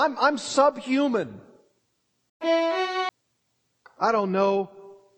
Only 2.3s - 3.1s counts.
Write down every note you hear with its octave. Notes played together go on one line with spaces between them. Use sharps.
E4
F#4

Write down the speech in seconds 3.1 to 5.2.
I don't know